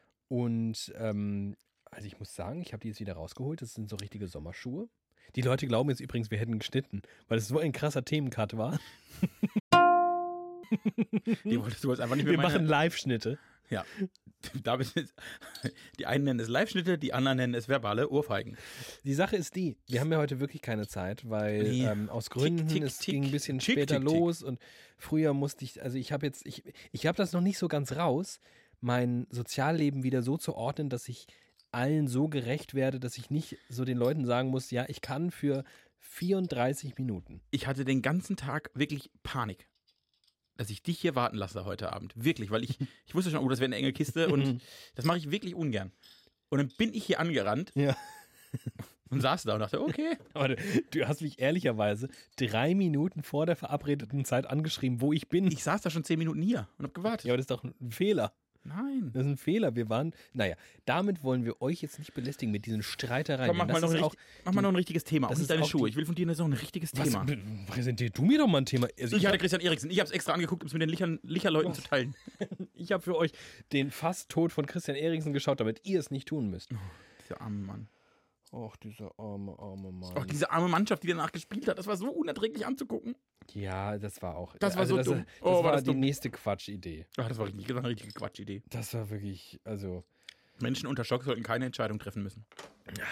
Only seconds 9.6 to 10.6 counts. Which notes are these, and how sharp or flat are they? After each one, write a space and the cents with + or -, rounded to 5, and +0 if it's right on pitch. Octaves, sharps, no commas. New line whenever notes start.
F4 +10